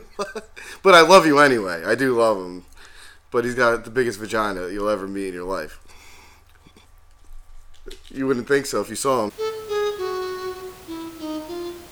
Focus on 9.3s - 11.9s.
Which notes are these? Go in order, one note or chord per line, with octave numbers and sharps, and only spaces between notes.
A4
G#4
F#4
E4
E4
D#4
F4